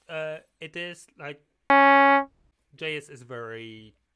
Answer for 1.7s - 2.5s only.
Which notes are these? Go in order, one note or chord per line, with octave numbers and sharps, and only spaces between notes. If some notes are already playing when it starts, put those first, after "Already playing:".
Already playing: C#4